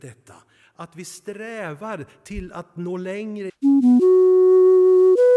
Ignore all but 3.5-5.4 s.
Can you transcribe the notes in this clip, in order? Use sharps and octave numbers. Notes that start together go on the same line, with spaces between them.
C#4
B3
F#4
B4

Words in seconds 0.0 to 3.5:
detta, att vi strävar till att nå längre